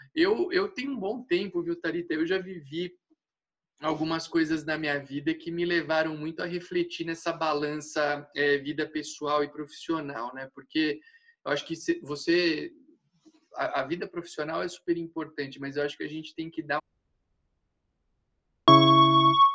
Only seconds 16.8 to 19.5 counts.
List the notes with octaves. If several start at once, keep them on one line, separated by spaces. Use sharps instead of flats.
C#3 E4 C#6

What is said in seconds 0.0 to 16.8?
Eu, eu tenho um bom tempo, viu, Tarita? Eu já vivi algumas coisas na minha vida que me levaram muito a refletir nessa balança é, vida pessoal e profissional, né? Porque eu acho que você a, vida profissional é super importante, mas eu acho que a gente tem que dar